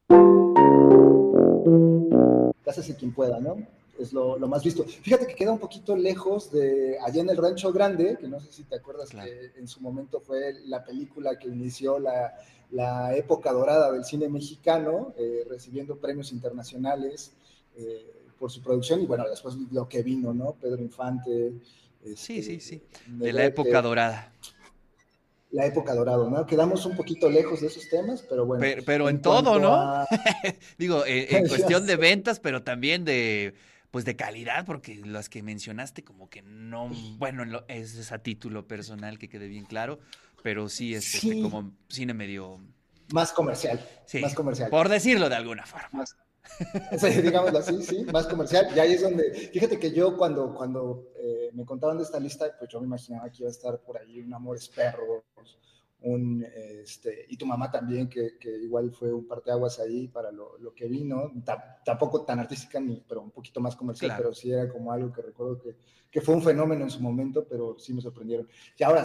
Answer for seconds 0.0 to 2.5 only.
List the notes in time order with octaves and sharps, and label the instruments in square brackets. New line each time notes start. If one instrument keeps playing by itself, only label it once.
[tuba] G3 [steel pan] F4 B4 A5
[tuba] C#2 [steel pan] A#5
[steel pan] G4
[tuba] F1
E3
B1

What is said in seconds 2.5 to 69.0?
Cásese quien pueda, ¿no? Es lo, más visto. Fíjate que queda un poquito lejos de allá en el Rancho Grande, que no sé si te acuerdas que en su momento fue la película que inició la, época dorada del cine mexicano, eh, recibiendo premios internacionales eh, por su producción y bueno, después lo que vino, ¿no? Pedro Infante. sí, sí, sí, de la época dorada la época dorada, ¿no? Quedamos un poquito lejos de esos temas, pero bueno. Pero, en, todo, ¿no? Digo, eh, en cuestión de ventas, pero también de pues de calidad, porque las que mencionaste como que no, bueno, es, a título personal que quede bien claro, pero sí es este, como cine medio... Más comercial, sí, más comercial. Por decirlo de alguna forma. sí, digámoslo así, sí, más comercial. Y ahí es donde, fíjate que yo cuando, cuando eh, me contaban de esta lista, pues yo me imaginaba que iba a estar por ahí un Amores Perros, un, este, y tu mamá también, que, que, igual fue un parteaguas ahí para lo, lo que vino, tampoco tan artística, ni, pero un poquito más comercial, pero sí era como algo que recuerdo que, que, fue un fenómeno en su momento, pero sí me sorprendieron. Y ahora,